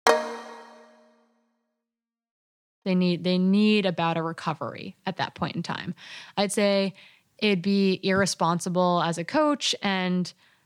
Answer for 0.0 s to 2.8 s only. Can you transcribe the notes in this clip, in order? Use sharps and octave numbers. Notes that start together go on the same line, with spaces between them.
A#3 D#5